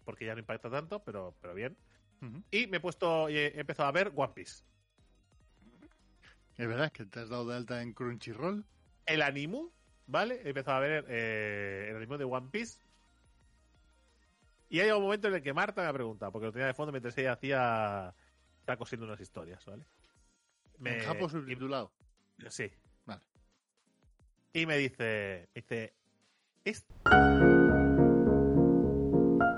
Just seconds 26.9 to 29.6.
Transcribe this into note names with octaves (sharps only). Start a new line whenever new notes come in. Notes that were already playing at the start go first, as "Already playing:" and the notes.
F6
C#2 F#5 F#6
C#3 F3 A#3
C#2
C#3 F3 A#3
C#2
C#3 F3 A#3
C#2
C#3 F3 A#3
F5 F6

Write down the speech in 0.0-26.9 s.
porque ya no impacta tanto, pero, pero bien. Y me he puesto, y he empezado a ver One Piece. Es verdad que te has dado de alta en Crunchyroll. El animu, ¿vale? He empezado a ver eh, el animu de One Piece. Y hay un momento en el que Marta me ha preguntado, porque lo tenía de fondo mientras ella hacía. Está cosiendo unas historias, ¿vale? Me- En Japo y- subtitulado. Sí. Y me dice, me dice, es,